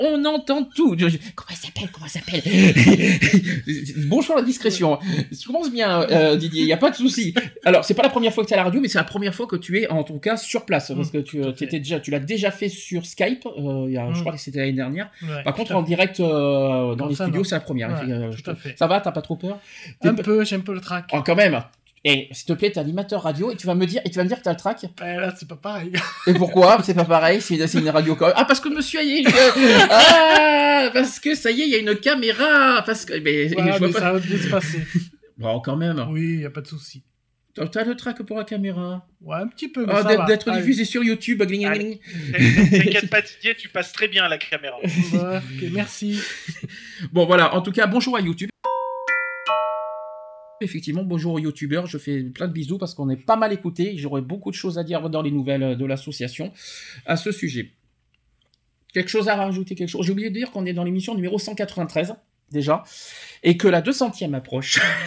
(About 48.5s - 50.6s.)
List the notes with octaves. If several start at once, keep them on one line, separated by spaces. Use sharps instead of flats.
C5 A#5 B5
F6 A6 B6 D7
D#5 A5 C#6 E6 D#7 F#7